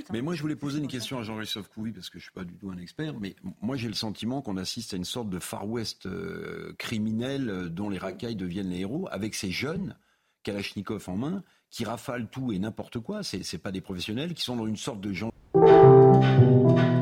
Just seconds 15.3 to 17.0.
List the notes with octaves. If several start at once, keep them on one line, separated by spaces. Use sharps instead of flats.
E3 G4
A4
E4 G4
C3
G3
B2
E3 E4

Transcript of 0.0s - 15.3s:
Hein. Mais moi, je voulais poser une question à Jean-Christophe Couvi, parce que je ne suis pas du tout un expert, mais moi, j'ai le sentiment qu'on assiste à une sorte de Far West euh, criminel euh, dont les racailles deviennent les héros, avec ces jeunes, Kalachnikov en main, qui rafalent tout et n'importe quoi. Ce n'est pas des professionnels, qui sont dans une sorte de,